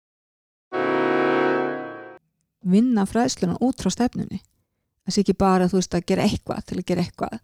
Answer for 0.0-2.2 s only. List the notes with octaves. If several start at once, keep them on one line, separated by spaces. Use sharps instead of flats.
A#2 D3 C4 D#4 E4 F#4